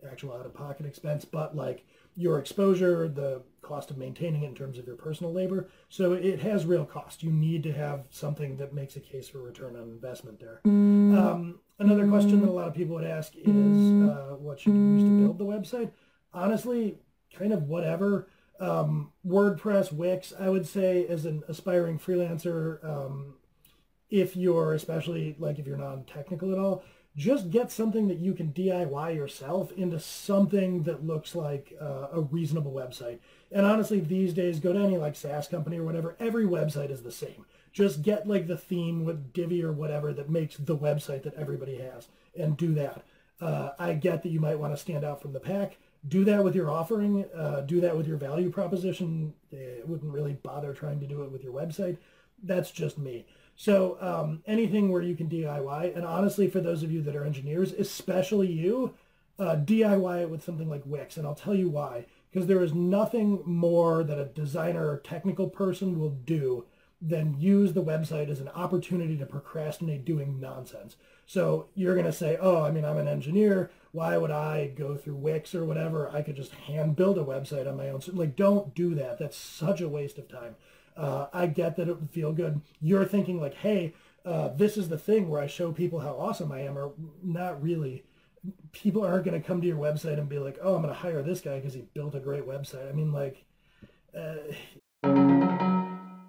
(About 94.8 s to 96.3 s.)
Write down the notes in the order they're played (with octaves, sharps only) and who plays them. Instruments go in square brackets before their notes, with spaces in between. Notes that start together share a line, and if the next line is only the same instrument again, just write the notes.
[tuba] C#3 [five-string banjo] F#3
[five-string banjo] F#3
F3
F#3
F3
F#3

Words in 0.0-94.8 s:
actual out-of-pocket expense, but like your exposure, the cost of maintaining it in terms of your personal labor. So it has real cost. You need to have something that makes a case for return on investment there. Mm. Um, another question that a lot of people would ask is, uh, what should you use to build the website? Honestly, kind of whatever. Um, WordPress, Wix, I would say as an aspiring freelancer, um, if you're especially like if you're non-technical at all, just get something that you can DIY yourself into something that looks like uh, a reasonable website. And honestly, these days, go to any like SaaS company or whatever, every website is the same. Just get like the theme with Divi or whatever that makes the website that everybody has and do that. Uh, I get that you might want to stand out from the pack. Do that with your offering. Uh, do that with your value proposition. It wouldn't really bother trying to do it with your website. That's just me. So um, anything where you can DIY, and honestly, for those of you that are engineers, especially you, uh, DIY it with something like Wix, and I'll tell you why. Because there is nothing more that a designer or technical person will do than use the website as an opportunity to procrastinate doing nonsense. So you're going to say, oh, I mean, I'm an engineer. Why would I go through Wix or whatever? I could just hand build a website on my own. So, like, don't do that. That's such a waste of time. Uh, I get that it would feel good. You're thinking like, hey, uh, this is the thing where I show people how awesome I am, or not really. People aren't going to come to your website and be like, oh, I'm going to hire this guy because he built a great website. I mean, like, uh,